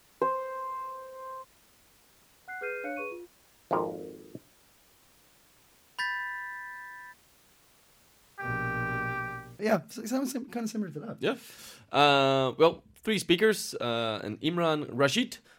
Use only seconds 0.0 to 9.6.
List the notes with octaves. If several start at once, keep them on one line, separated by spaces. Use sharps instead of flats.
C5
F#5 F#6 C7
G#4 B4 F6 G6 C7 D#7
D4 C#5 F5 F#6 C#7
G#4 B4 C#6 D#7
F4
G#1 F2 F3 A#3 A#4
B5 G6 A6 B6
A#1 B2 G4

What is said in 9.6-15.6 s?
yeah, it sounds kind of similar to that. Yeah. Uh, well, three speakers, uh, and Imran Rashid,